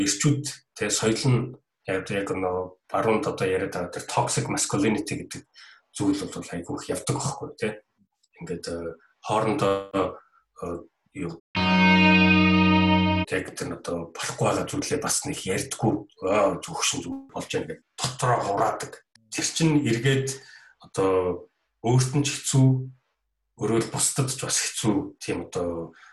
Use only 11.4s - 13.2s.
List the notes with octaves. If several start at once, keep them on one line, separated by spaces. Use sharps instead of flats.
F#2 D#4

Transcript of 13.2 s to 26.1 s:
яг тэр одоо болохгүй байгаа зүйлээ бас нэг ярьдггүй зөвхөн зүг болж байгаа гэдэг дотроо ураадаг. Тэр чинь эргээд одоо өөрт нь ч хэцүү өрөөл бусдад ч бас хэцүү тийм одоо